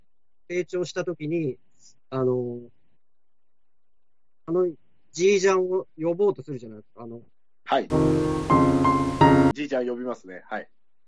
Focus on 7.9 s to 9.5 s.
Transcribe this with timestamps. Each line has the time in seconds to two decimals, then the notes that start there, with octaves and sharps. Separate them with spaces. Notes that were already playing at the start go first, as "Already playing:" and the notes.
Already playing: F2 C3 D#3
8.50 F2 C#3 C6
8.84 C6
9.21 F2 C#3 A#5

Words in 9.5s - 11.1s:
じいちゃん呼びますね。はい。